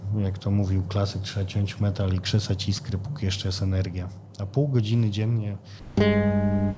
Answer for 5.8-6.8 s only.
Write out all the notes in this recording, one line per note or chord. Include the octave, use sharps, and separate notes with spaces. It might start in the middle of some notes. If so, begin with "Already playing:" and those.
G2 G#3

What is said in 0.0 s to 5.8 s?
jak to mówił klasyk, trzeba ciąć metal i krzesać iskry, póki jeszcze jest energia. A pół godziny dziennie